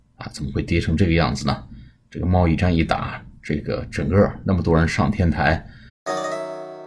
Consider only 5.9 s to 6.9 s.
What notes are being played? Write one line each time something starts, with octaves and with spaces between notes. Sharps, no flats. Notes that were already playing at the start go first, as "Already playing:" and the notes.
F#2 D#3 F#3 D#5
D5
D#5
E5